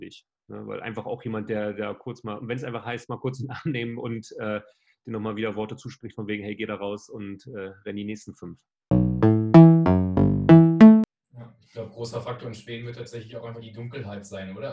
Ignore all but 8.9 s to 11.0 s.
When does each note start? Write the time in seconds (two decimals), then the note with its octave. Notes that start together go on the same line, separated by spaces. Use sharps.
8.91 B1
9.23 A2
9.54 E3
9.86 F#2
10.17 G1
10.49 E3
10.81 A3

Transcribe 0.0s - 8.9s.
dich. Ne? Weil einfach auch jemand, der, der kurz mal, wenn es einfach heißt, mal kurz einen Arm nehmen und äh, dir nochmal wieder Worte zuspricht, von wegen, hey, geh da raus und äh, renn die nächsten fünf.